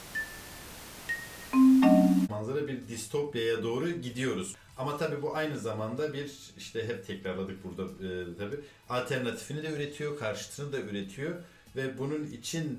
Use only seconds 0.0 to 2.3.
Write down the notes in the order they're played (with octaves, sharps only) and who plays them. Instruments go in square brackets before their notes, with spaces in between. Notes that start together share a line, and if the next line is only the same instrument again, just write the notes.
[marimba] A6
A#6
C4
F#3 A3 C#4 D4 D#5 F#5